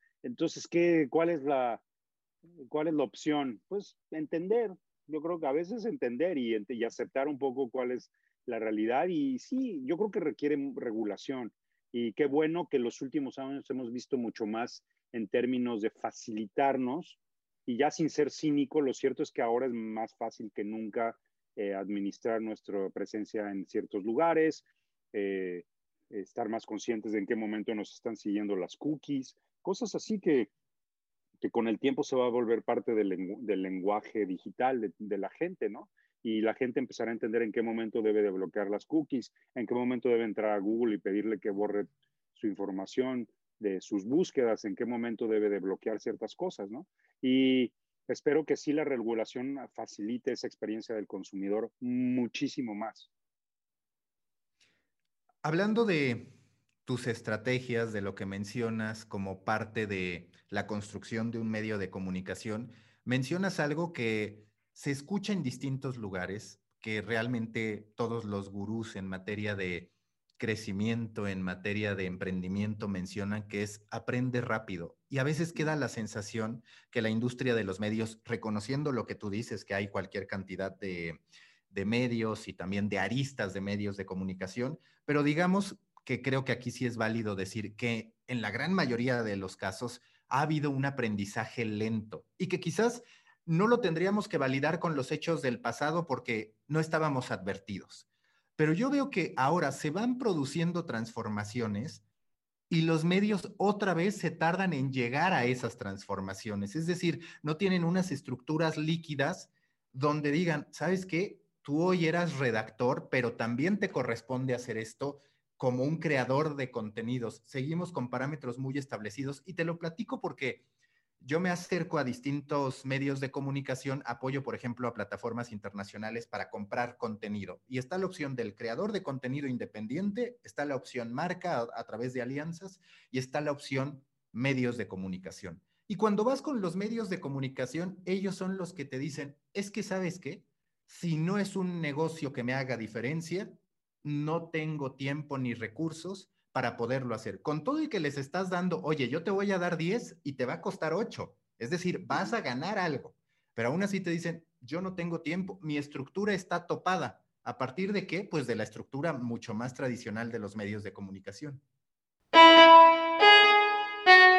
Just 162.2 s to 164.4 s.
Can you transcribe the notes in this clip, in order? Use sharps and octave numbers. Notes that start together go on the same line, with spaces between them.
E4
G#4
F#4